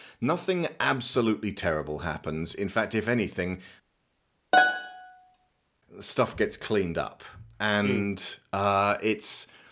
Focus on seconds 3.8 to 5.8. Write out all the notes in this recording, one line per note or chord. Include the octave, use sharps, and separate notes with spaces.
F#5 G#5